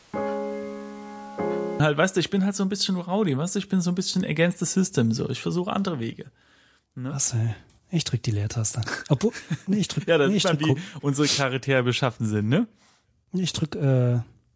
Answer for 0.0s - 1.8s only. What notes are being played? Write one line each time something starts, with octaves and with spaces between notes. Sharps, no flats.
G#3 C#4 G#4
F3 G#3 C#4 G#4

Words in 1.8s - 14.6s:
halt, weißt du, ich bin halt so ein bisschen rowdy, weißt du, ich bin so ein bisschen against the system, so. Ich versuche andere Wege. Was, ey? Ich drück die Leertaste. Obwohl, nee, ich drück, Ja, das nee, ist dann, drück, wie unsere Charaktere beschaffen sind, ne? ich drück, äh,